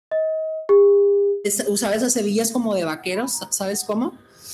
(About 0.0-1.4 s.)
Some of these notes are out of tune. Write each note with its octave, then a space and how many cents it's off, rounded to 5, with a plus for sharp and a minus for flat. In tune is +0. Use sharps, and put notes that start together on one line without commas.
D#5 +30
G4 +45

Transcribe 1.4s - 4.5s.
usaba esas hebillas como de vaqueros, ¿sabes cómo?